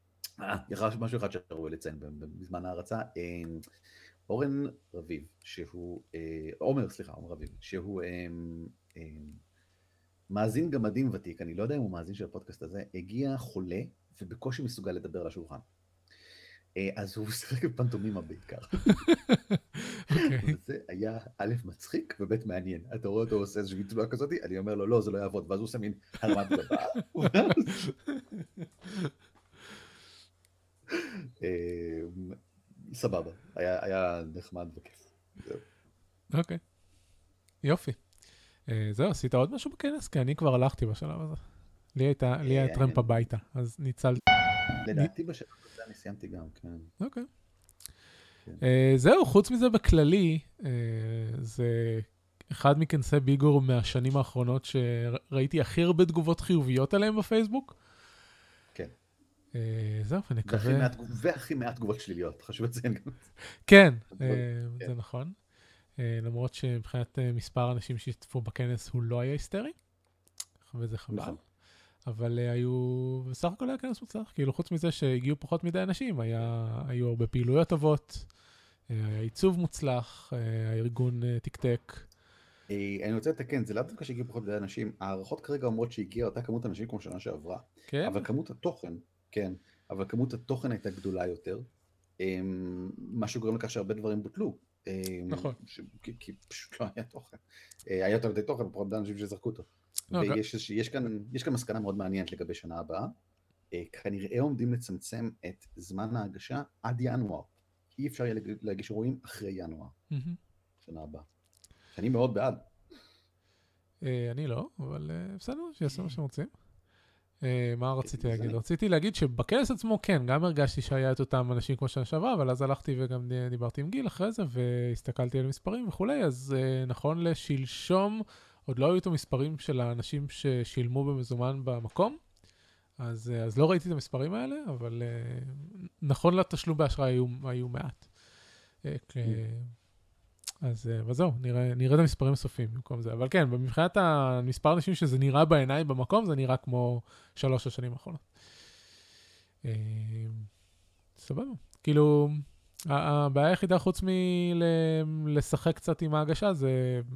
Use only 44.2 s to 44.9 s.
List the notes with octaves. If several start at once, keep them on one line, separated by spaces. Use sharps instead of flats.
F#5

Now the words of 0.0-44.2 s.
יש משהו אחד שראוי לציין ב- ב- בזמן ההרצה, אה, אורן רביב, שהוא, אה, עומר, סליחה, עומר רביב, שהוא אה, אה, מאזין גמדים ותיק, אני לא יודע אם הוא מאזין של הפודקאסט הזה, הגיע חולה ובקושי מסוגל לדבר לשולחן. אז הוא שיחק בפנטומימה בעיקר. אוקיי. וזה היה א' מצחיק וב' מעניין. אתה רואה אותו עושה איזושהי תנועה כזאת, אני אומר לו לא, זה לא יעבוד, ואז הוא עושה מין הרמת גבה. אה, סבבה, היה היה נחמד וכיף. אוקיי. יופי. אה, זהו, עשית עוד משהו בכנס? כי אני כבר הלכתי בשלב הזה. לי הייתה, לי היה אה, טרמפ הביתה, אז ניצלתי.